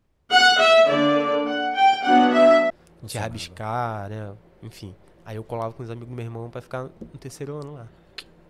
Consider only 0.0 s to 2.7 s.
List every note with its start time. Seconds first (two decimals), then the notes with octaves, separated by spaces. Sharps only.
0.31 F#5
0.59 E5
0.87 D3 A#3 D4 D5
1.46 F#5
1.74 G5
2.04 F#3 B3 D4 F#5
2.32 E5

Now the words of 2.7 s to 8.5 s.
Não te rabiscar, né? Enfim. Aí eu colava com os amigos do meu irmão pra ficar no terceiro ano lá.